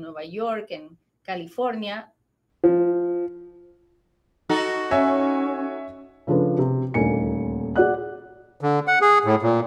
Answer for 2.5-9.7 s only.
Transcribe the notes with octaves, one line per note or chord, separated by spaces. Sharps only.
F3
D#4 F#4 A4
C#4 C#5 E5 G#5
C#3 F3 D4 A4 B4
C3
D#1 D2 A#3 D#4 G#5 C#7
F#4 G#4 D5 F#5 F#6
D3
F#5
G#4
A2
A#2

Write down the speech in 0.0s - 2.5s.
Nueva York, en California,